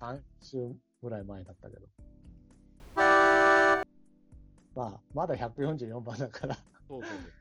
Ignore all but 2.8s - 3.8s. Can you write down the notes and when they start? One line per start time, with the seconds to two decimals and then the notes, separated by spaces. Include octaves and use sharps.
2.97 E4 G4 D5 F#5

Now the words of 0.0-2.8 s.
3週 ぐらい前だったけど。